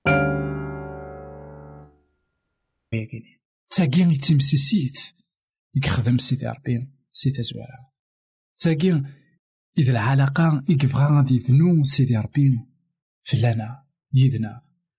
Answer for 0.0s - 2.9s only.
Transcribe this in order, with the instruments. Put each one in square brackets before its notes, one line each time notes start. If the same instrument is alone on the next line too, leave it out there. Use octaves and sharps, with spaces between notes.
[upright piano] D2 G3 C#4 F5 F6 D7